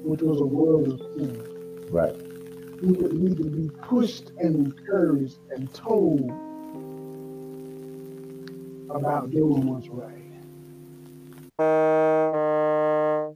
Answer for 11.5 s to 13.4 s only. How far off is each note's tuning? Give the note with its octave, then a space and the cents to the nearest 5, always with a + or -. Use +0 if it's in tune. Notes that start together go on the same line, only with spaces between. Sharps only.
D#3 +20
D#3 -35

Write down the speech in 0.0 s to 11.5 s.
which was a world of sin, Right. we would need to be pushed and encouraged and told about doing what's right.